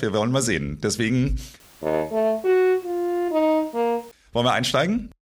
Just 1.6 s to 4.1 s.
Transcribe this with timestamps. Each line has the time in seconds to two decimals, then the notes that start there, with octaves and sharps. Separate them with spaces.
1.82 D#2
2.11 A3
2.44 F#4
2.84 F4
3.31 D#4
3.74 A#3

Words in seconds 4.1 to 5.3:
wollen wir einsteigen?